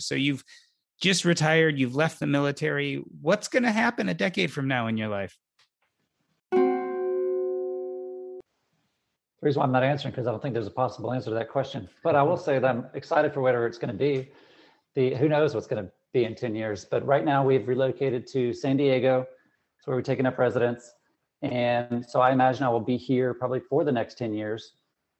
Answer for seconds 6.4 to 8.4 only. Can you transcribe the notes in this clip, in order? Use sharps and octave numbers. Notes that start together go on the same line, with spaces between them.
C4 F#4